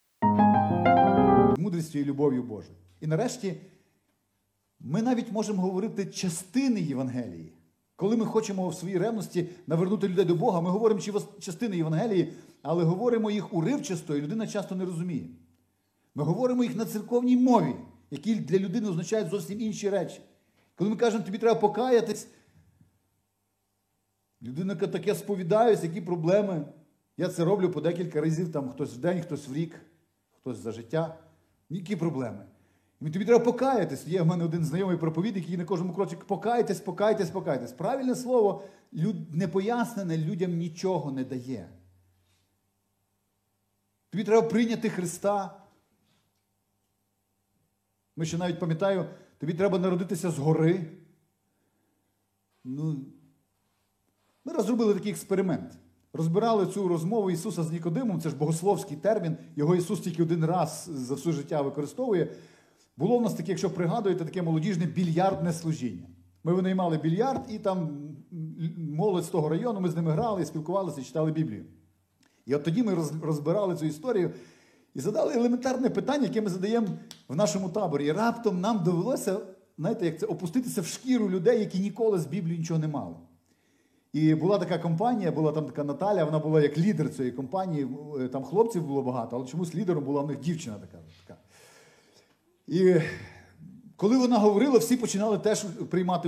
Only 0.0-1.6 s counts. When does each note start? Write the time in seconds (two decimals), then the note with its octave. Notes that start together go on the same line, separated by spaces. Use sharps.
0.22 G#2 A#5
0.38 G#3 G#5
0.54 G#2 G5
0.70 F3
0.85 C4 F5
0.97 G5
1.02 G3
1.07 F5
1.17 C2 G#4
1.27 G4
1.33 A#2
1.38 G#4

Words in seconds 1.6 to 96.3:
мудрістю і любов'ю Божою. І нарешті ми навіть можемо говорити частини Євангелії. Коли ми хочемо в своїй ревності навернути людей до Бога, ми говоримо частини Євангелії, але говоримо їх уривчасто, і людина часто не розуміє. Ми говоримо їх на церковній мові, які для людини означають зовсім інші речі. Коли ми кажемо, тобі треба покаятись, людина таке сповідаюсь, які проблеми. Я це роблю по декілька разів, там хтось в день, хтось в рік, хтось за життя. Які проблеми? І тобі треба покаятись. Є в мене один знайомий проповідник, який на кожному кроці покайтесь, покайтесь, покайтесь. Правильне слово, люд... непояснене людям нічого не дає. Тобі треба прийняти Христа. Ми ще навіть пам'ятаю, тобі треба народитися згори. Ну, Ми розробили такий експеримент. Розбирали цю розмову Ісуса з Нікодимом, це ж богословський термін, його Ісус тільки один раз за все життя використовує. Було в нас таке, якщо пригадуєте, таке молодіжне більярдне служіння. Ми винаймали більярд, і там молодь з того району, ми з ними грали, спілкувалися, читали Біблію. І от тоді ми розбирали цю історію. І задали елементарне питання, яке ми задаємо в нашому таборі. І раптом нам довелося, знаєте, як це опуститися в шкіру людей, які ніколи з Біблії нічого не мали. І була така компанія, була там така Наталя, вона була як лідер цієї компанії, е, там хлопців було багато, але чомусь лідером була в них дівчина така. така. І коли вона говорила, всі починали теж приймати